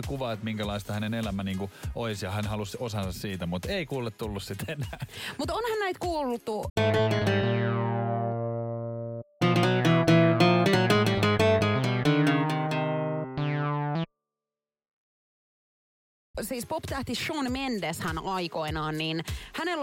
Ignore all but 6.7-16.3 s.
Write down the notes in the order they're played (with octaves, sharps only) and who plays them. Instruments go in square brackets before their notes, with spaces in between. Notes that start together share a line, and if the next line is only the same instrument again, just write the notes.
[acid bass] G#2 [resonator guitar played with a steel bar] A3
[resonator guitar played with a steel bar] A3
[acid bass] A2
[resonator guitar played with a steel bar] G#3
[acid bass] G#2
[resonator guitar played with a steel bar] G3
[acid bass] A#2
[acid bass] B2 [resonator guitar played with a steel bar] F3
[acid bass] A#2 [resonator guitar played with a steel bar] F3
[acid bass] B2 [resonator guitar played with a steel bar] F#3
[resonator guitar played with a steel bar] E3
[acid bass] A#2 [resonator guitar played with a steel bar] E3
[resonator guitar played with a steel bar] F3
G3
[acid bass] A#2 [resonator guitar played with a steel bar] F#3
[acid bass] A2 [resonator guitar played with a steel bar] G#3
[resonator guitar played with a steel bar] G3
[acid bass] G#2
[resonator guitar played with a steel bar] G#3
[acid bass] G2 [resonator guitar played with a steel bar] A3
[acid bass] G#2 [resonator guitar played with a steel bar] G#3
[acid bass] C3
[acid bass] B2 [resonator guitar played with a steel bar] G3
[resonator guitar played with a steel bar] D3 [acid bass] D#3
[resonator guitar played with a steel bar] C#3
C3
C3
[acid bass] D3
E3